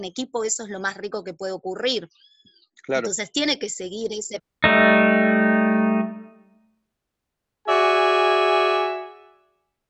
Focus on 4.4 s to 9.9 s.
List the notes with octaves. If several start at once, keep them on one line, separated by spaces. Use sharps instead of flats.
G3 A3 D#4
F#4 G#4 D5 E5 G#5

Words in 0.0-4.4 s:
equipo, eso es lo más rico que puede ocurrir. Entonces tiene que seguir ese